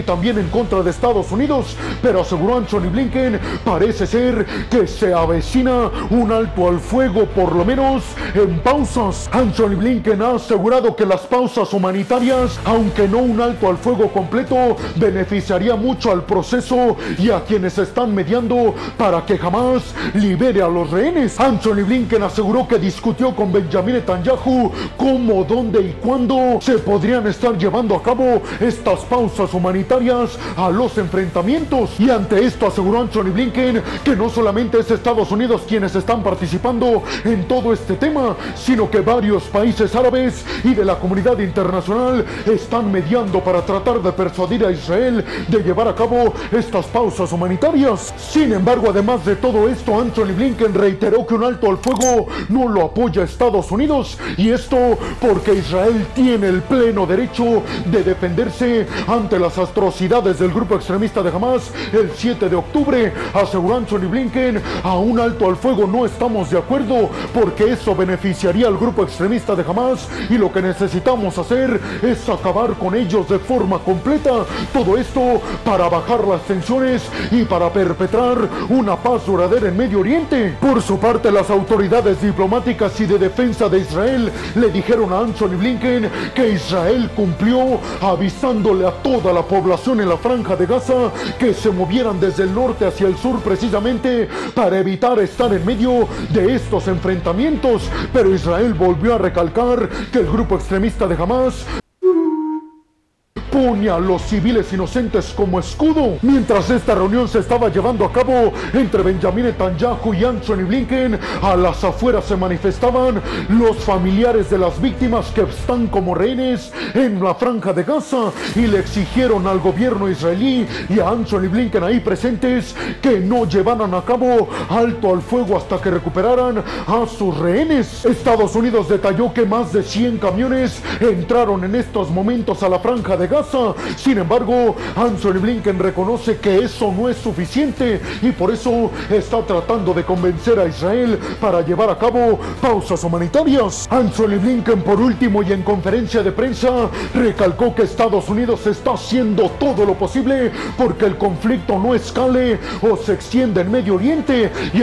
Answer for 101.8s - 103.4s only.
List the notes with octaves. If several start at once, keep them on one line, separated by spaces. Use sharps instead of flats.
F#4
E4
D#4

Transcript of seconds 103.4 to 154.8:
pone a los civiles inocentes como escudo. Mientras esta reunión se estaba llevando a cabo entre Benjamin Netanyahu y Anthony Blinken, a las afueras se manifestaban los familiares de las víctimas que están como rehenes en la franja de Gaza y le exigieron al gobierno israelí y a Anthony Blinken ahí presentes que no llevaran a cabo alto al fuego hasta que recuperaran a sus rehenes. Estados Unidos detalló que más de 100 camiones entraron en estos momentos a la franja de Gaza. Sin embargo, Anthony Blinken reconoce que eso no es suficiente y por eso está tratando de convencer a Israel para llevar a cabo pausas humanitarias. Anthony Blinken, por último, y en conferencia de prensa, recalcó que Estados Unidos está haciendo todo lo posible porque el conflicto no escale o se extienda en Medio Oriente y